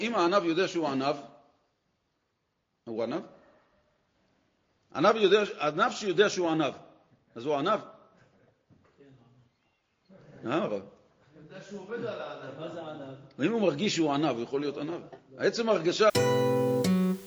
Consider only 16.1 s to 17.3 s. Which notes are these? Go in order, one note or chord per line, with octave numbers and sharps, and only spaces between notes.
A2 C3 B4
F#3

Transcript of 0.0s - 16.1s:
אם הענב יודע שהוא ענב, הוא ענב? ענב, יודע, ענב שיודע שהוא ענב, אז הוא ענב? אה, הרב? אם הוא מרגיש שהוא ענב, הוא יכול להיות ענב. עצם ההרגשה